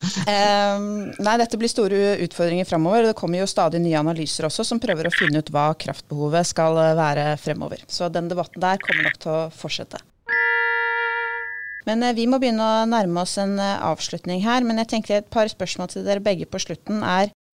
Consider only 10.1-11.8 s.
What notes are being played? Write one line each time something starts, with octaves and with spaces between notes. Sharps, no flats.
A#4 G#6 A6 B6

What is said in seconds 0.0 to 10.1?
Um, nei, dette blir store utfordringer framover. Det kommer jo stadig nye analyser også som prøver å finne ut hva kraftbehovet skal være fremover. Så den debatten der kommer nok til å fortsette.